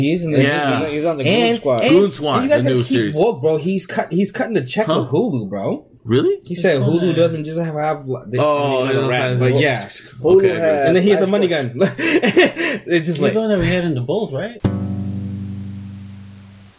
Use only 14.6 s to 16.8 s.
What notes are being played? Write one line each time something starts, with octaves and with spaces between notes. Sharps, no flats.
G2 B2 F#3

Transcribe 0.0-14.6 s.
He is in the. Yeah. He's on- he's on the Goon and, Squad. And, Goon Squad, and you guys the gotta new keep series. woke, bro. He's cut. He's cutting the check Huh? with Hulu, bro. Really? He said Hulu doesn't just have have. They, Oh, they they don't rap, but yeah. Hulu Okay, has- And then he has a money question. gun. it's just like the one that we had in the Bulls, right?